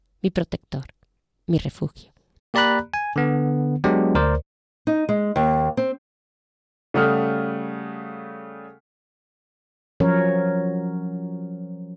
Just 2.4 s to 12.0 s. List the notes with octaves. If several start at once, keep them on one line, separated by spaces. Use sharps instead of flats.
A#3 G4 D5 A#5 B5 F#6
G#5
D3 B3
F#3 G#3 B3 D4 G4
D2 A#4 C5 D5
D#4
G#3
D#2
C4
C#3 G3 A3 F#5 D#6 F6
F3 F#3 C#4 A#4 C#5